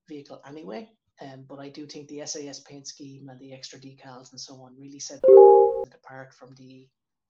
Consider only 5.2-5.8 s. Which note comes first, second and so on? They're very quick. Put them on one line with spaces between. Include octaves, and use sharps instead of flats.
C5 G4 A#4 G#5